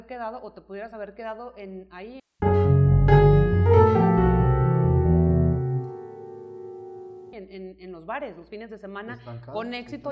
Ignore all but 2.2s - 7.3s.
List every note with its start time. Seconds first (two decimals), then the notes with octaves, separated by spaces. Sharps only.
2.42 F#2 G#4
2.65 C#3
2.86 G1
3.08 D3 G#4
3.29 F3
3.52 F#2
3.66 A#4
3.73 A2 A4
3.95 F3 G4
4.17 B1 F#4
4.39 C3
4.62 E3
4.84 E2
5.05 E2
5.27 C3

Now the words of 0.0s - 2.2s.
quedado o te pudieras haber quedado en, ahí